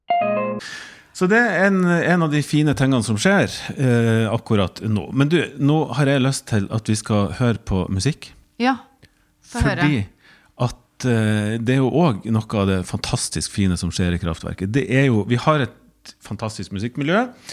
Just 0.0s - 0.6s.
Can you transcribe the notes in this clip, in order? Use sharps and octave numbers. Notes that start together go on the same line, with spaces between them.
F5
A#2 G#3 D#5
C5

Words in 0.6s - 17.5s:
Så det er en, en av de fine tingene som skjer eh, akkurat nå. Men du, nå har jeg lyst til at vi skal høre på musikk. Ja, få høre. Fordi at eh, det er jo òg noe av det fantastisk fine som skjer i kraftverket. Det er jo, Vi har et fantastisk musikkmiljø,